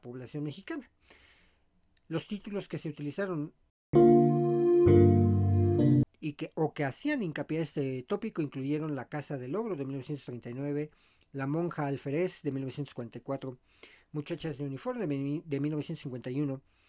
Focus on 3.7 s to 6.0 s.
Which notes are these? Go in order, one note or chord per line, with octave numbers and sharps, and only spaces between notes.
D3 A#3 F4
G2 D3 A#3 F4
C3 A#3 D4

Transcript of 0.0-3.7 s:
población mexicana. Los títulos que se utilizaron